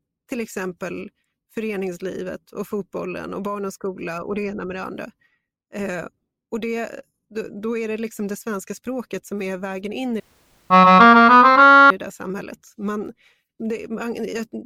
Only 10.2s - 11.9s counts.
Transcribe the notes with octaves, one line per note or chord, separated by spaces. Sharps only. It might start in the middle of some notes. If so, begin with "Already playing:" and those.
F#3
F#3
A#3
A#3
B3
C4
C#4